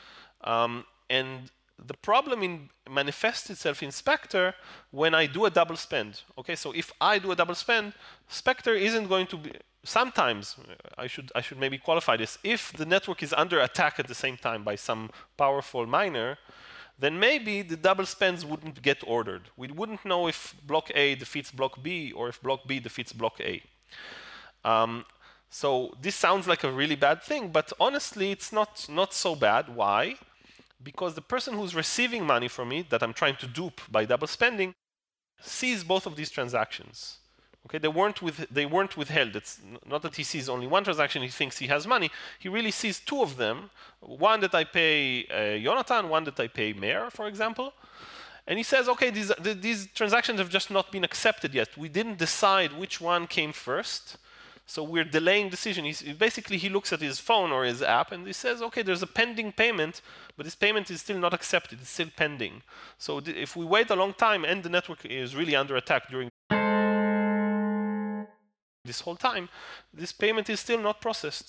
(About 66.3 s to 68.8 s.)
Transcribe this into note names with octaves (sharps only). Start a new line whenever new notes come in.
G#3 A4 C5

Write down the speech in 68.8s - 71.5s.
this whole time, this payment is still not processed.